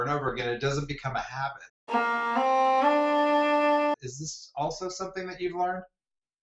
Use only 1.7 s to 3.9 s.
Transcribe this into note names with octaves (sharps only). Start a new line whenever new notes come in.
A#3
C4
D4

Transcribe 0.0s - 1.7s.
and over again, it doesn't become a habit.